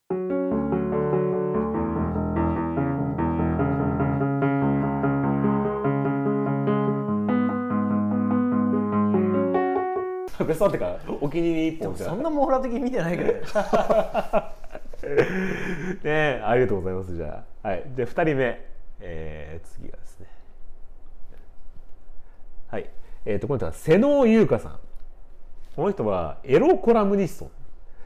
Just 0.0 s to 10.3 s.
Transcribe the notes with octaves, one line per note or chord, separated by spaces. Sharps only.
F#3
C#4
D2
F#3
D3
F#3
D3
D2
E2
E1
E1
E2
E2
C#3
E1
E2
E1
C#3
E1
C#3
C#3
C#3
C#2
C#3
C#3
C#2
G#3
G#3
C#3
C#3
G#3
C#3
G#3
G#3
G#2
B3
B3
G#2
G#2
B3
B3
G#2
G#3
G#2
F#3
C#4
F#4
F#4
F#4